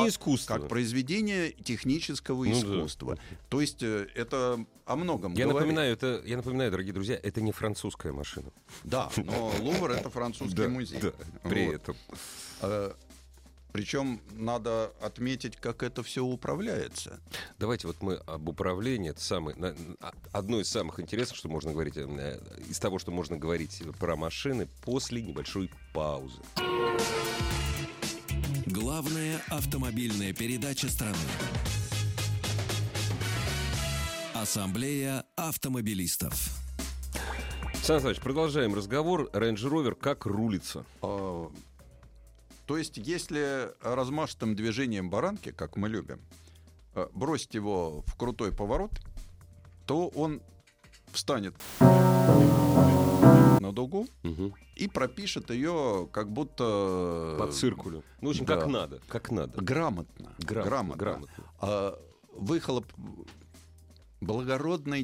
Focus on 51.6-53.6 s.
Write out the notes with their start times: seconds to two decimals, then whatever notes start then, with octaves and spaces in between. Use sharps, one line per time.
51.81 C3 F#3 C4
52.28 E1 E2 D3
52.75 F#1 F#2 F#3 C4
53.22 D2 C3 E3 G3 B3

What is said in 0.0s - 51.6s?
была- искусства. как произведение технического Ну да. искусства. То есть э, это о многом Я говорит. напоминаю, это, я напоминаю, дорогие друзья, это не французская машина. Да, но Лувр это французский музей. Да, при этом. Причем надо отметить, как это все управляется. Давайте вот мы об управлении. Это самое, на- а- одно из самых интересных, что можно говорить, э, из того, что можно говорить про машины после небольшой паузы. Главная автомобильная передача страны. Ассамблея автомобилистов. Сан Саныч, продолжаем разговор. Range Rover как рулится? То есть, если размашистым движением баранки, как мы любим, э, бросить его в крутой поворот, то он встанет